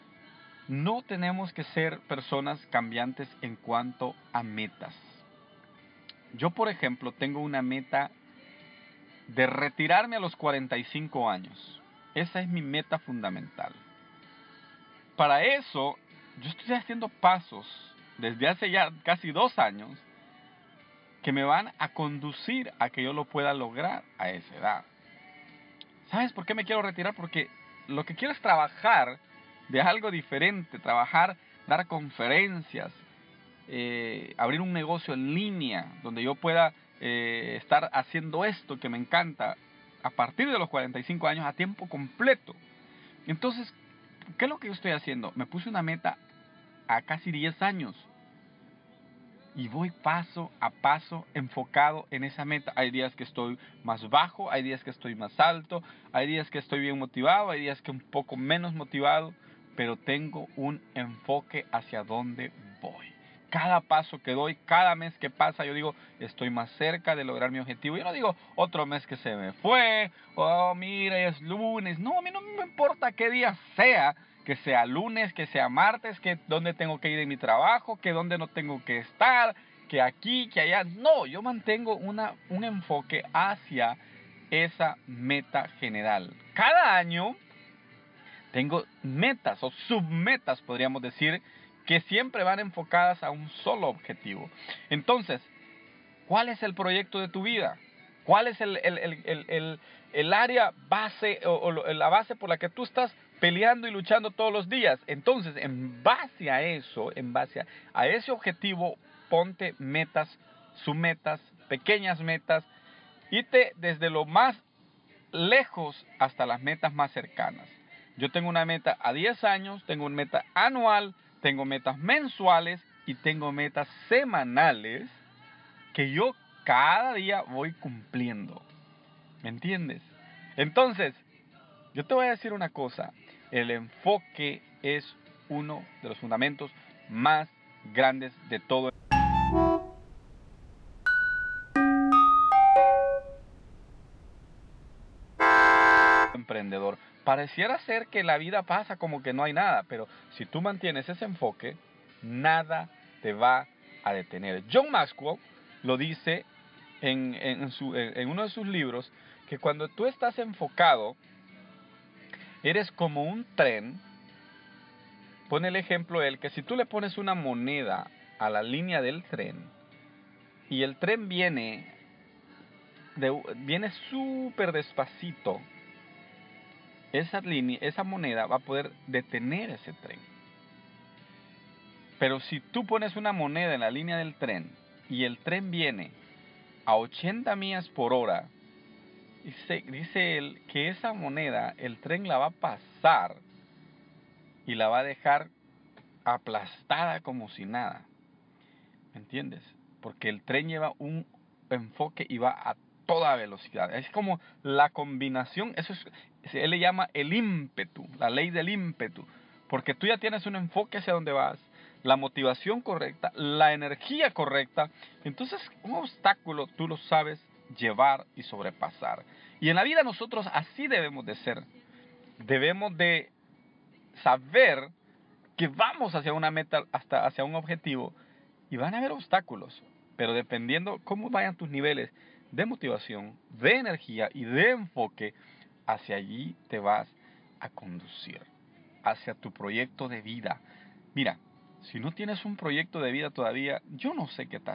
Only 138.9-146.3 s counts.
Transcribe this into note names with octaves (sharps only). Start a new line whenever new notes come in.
C2 F2 C4 G#5
A5
E4 F#4
F#6
C#4
D#6
G5
C#5
E4 G4 A4 C5 F5